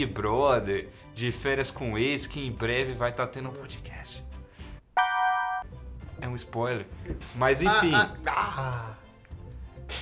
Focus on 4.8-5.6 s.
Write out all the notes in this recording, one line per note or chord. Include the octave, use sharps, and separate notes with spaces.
F#5 A#5 B5 D6 G6